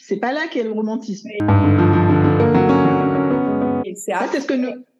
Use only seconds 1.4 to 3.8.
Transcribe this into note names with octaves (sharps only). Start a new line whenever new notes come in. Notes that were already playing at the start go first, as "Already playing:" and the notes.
Already playing: G#2
G2
D3
F3
F3
D3
D3
A#3
F#3
C#4
F#3
C#4
C#4
B3
G#3
B3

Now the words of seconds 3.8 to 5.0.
c'est ce que nous,